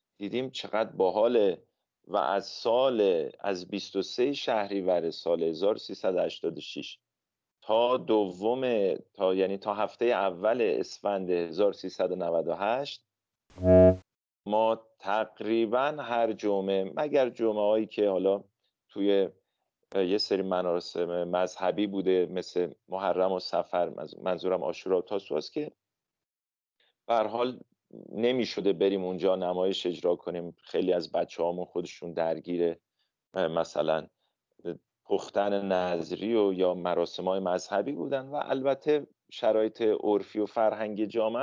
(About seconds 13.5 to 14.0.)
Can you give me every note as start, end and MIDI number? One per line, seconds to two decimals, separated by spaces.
13.59 13.89 42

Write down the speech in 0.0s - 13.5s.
دیدیم چقدر باحاله و از سال از 23 شهریور سال 1386 تا دوم تا یعنی تا هفته اول اسفند 1398